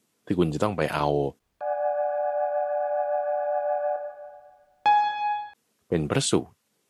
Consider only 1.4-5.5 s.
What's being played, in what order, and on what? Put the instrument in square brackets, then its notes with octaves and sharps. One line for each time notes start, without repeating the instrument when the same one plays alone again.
[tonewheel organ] D5 F#5 G#5
[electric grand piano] G#5